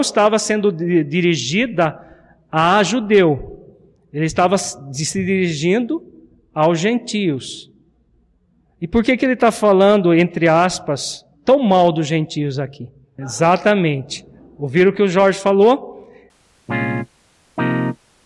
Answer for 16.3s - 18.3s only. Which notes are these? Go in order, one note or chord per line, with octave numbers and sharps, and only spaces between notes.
C2 A#2 G#3 C#4 F4
C3 F3 A#3 D#4